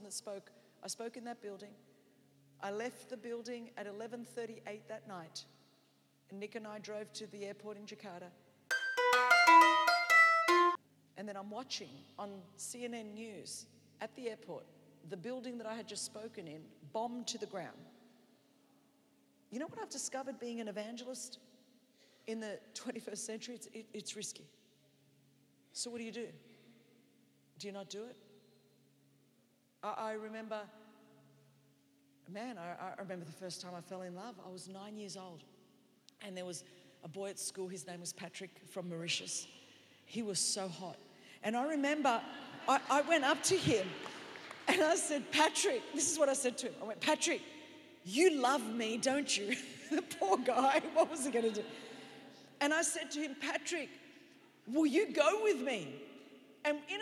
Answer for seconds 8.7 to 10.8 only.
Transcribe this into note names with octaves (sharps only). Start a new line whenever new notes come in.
G6
B4
B3
F5
E4
D#5
F5
E5
F4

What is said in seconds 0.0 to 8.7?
that spoke. I spoke in that building. I left the building at 11:38 that night. And Nick and I drove to the airport in Jakarta.